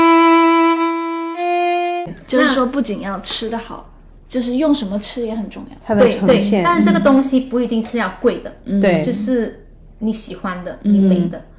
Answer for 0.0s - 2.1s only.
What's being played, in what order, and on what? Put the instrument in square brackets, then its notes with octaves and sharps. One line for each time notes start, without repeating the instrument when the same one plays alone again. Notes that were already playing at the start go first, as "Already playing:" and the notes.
Already playing: [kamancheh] E4
E4
F4